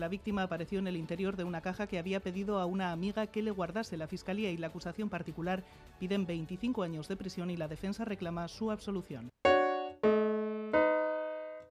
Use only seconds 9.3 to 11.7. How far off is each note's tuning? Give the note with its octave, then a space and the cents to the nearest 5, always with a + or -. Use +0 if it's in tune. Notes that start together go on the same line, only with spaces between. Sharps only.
D4 +0 F#4 +0 C#5 +0
A3 -35 D#5 +0
D#4 +0 B4 +40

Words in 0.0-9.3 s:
la víctima apareció en el interior de una caja que había pedido a una amiga que le guardase. La Fiscalía y la acusación particular piden 25 años de prisión y la defensa reclama su absolución.